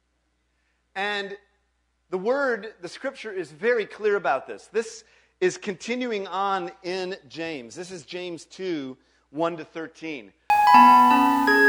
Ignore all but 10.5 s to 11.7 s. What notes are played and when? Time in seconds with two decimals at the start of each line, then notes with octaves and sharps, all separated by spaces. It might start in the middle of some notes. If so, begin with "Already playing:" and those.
Already playing: G#5
10.67 B5
10.74 B3 A5
11.11 C#4 A5
11.47 G#4 G#6